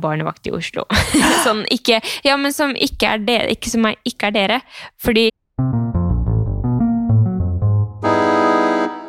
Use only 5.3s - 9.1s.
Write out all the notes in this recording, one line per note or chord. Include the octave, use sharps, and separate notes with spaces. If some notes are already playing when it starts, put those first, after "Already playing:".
C3
A#2
F2
A#1
A1
G1
B2
A#3
A2
F#3
F2
G#2
G3 B3 D#4 E4 G#4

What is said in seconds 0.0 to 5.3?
barnevakt i Oslo. sånn, ikke, ja, men som ikke er dere. Ikke som er, ikke er dere. Fordi